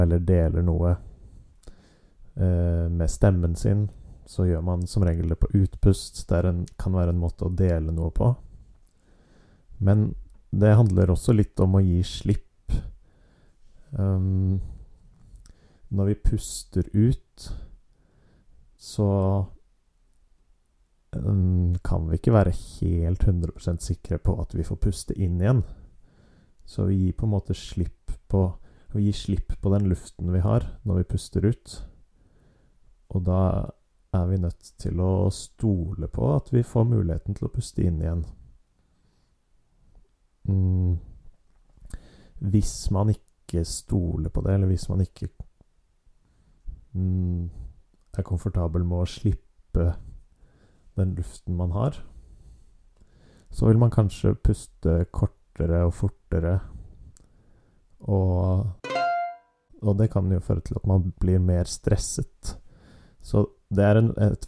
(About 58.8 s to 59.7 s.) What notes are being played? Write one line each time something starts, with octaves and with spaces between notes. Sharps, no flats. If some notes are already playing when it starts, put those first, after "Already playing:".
B4
C5
F5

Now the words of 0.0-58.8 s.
eller deler noe med stemmen sin, så gjør man som regel det på utpust. Det kan være en måte å dele noe på. Men det handler også litt om å gi slipp. Um, når vi puster ut, så um, kan vi ikke være helt 100% sikre på at vi får puste inn igjen. Så vi gir på en måte slipp på Vi gir slipp på den luften vi har når vi puster ut. Og da er vi nødt til å stole på at vi får muligheten til å puste inn igjen. Mm. Hvis man ikke stoler på det, eller hvis man ikke mm, er komfortabel med å slippe den luften man har, så vil man kanskje puste kortere og fortere. Og,